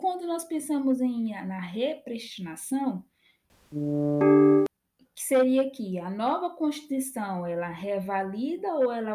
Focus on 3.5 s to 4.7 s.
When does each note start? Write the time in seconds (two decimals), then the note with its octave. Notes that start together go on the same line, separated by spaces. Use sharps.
3.74 D3
4.21 D4 G4